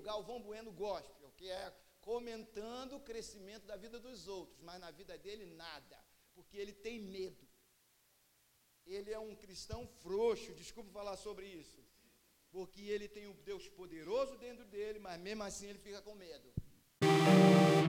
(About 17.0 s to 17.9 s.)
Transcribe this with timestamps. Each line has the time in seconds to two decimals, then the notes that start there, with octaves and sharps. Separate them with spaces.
17.02 D#3 E3 G4
17.26 A#2 F#3